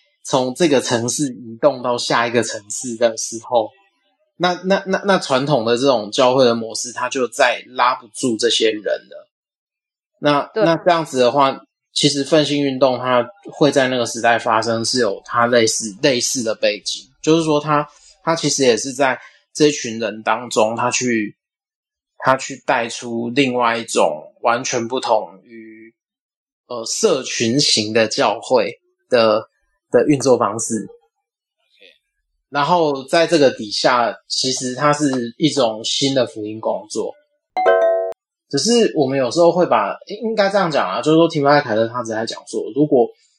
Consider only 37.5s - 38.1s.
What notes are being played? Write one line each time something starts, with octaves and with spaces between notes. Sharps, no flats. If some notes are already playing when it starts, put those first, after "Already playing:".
F#5
F#4 A#4 C#5 E5
E5